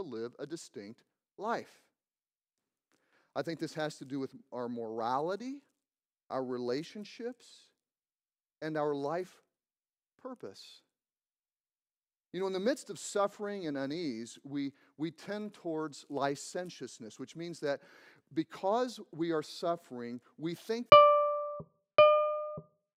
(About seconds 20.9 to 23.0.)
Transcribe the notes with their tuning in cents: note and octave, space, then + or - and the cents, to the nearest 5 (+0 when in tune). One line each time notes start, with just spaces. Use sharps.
D5 +0
D5 +45